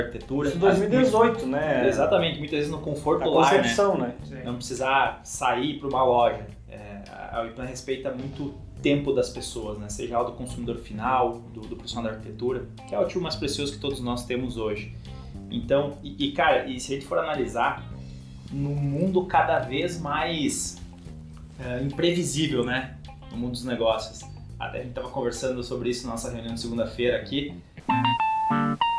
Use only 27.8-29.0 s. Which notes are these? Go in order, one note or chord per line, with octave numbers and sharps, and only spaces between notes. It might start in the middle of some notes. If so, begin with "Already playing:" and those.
A#2 A3 C4 A5
A#5
A5
D3 G3 A#3
A#5